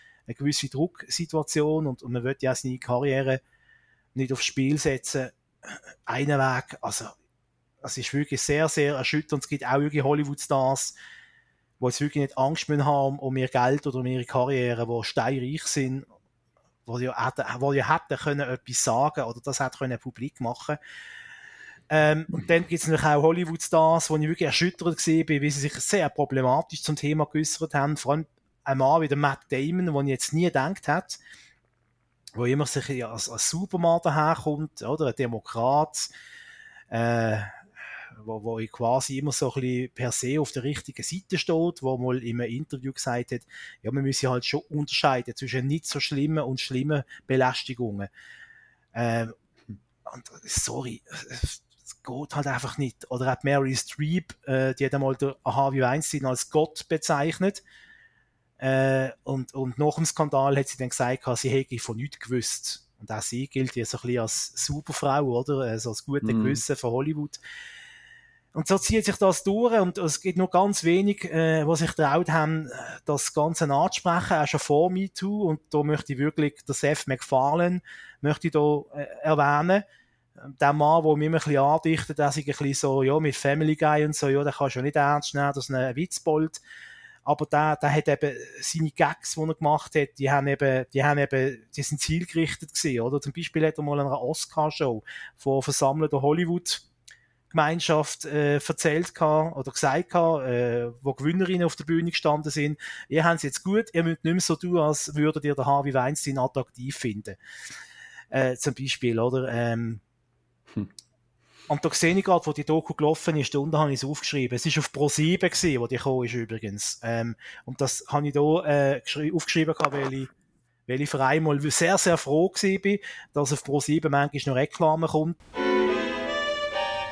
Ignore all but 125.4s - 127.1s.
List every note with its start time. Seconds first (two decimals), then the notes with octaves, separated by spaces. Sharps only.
125.53 A3 C4 C#4 F#4 A4 B4
125.87 B3 E4 G#4 C5 E5
126.24 D5
126.71 C#5 D5 G5 G#5 A#5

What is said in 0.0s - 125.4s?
eine gewisse Drucksituation und, und man wird ja seine Karriere nicht aufs Spiel setzen. Einen Weg, also, es ist wirklich sehr, sehr erschütternd. Es gibt auch wirklich Hollywood-Stars, die jetzt wirklich nicht Angst haben um ihr Geld oder um ihre Karriere, die steinreich sind wo ja hätten, wo ja hätten können etwas sagen oder das hätte können publik machen ähm, und dann gibt es natürlich auch Hollywood-Stars, wo ich wirklich erschüttert gesehen bin, wie sie sich sehr problematisch zum Thema geäußert haben. Vor allem Mann wie der Matt Damon, wo ich jetzt nie gedacht hätte, wo immer sich als, als Superman daherkommt, oder? Ein Demokrat, äh, wo, wo quasi immer so ein bisschen per se auf der richtigen Seite steht, wo mal in einem Interview gesagt hat, ja, man müsse halt schon unterscheiden zwischen nicht so schlimmen und schlimmen Belästigungen. Ähm, und sorry, es geht halt einfach nicht. Oder hat Mary Streep, äh, die hat einmal der Harvey Weinstein als Gott bezeichnet. Äh, und, und nach dem Skandal hat sie dann gesagt, sie hätte von nichts gewusst. Und auch sie gilt ja so ein bisschen als Superfrau, oder? Also als gute mm. Gewissen von Hollywood. Und so zieht sich das durch und es gibt nur ganz wenig, äh, was sich traut haben, das Ganze anzusprechen, auch schon vor MeToo. Und da möchte ich wirklich der Seth MacFarlane möchte ich da äh, erwähnen. Der Mann, der mir ein bisschen andichtet, der sich ein bisschen so, ja, mit Family Guy und so, ja, der kann schon nicht ernst nehmen, das ist ein Witzbold. Aber der, der hat eben seine Gags, die er gemacht hat, die haben eben, die haben eben, die sind zielgerichtet gewesen, oder? Zum Beispiel hat er mal eine Oscar-Show von versammelter Hollywood Gemeinschaft äh, erzählt kann, oder gesagt kann, äh, wo Gewinnerinnen auf der Bühne gestanden sind, ihr habt es jetzt gut, ihr müsst nicht mehr so tun, als würdet ihr den Harvey Weinstein attraktiv finden. Äh, zum Beispiel, oder? Ähm, hm. Und da sehe ich gerade, wo die Doku gelaufen ist, da unten habe ich es aufgeschrieben. Es war auf Pro 7 gewesen, wo die gekommen ist übrigens. Ähm, und das habe ich da äh, aufgeschrieben, weil ich weil ich für einmal sehr, sehr froh war, dass auf Pro7 manchmal noch Reklame kommt.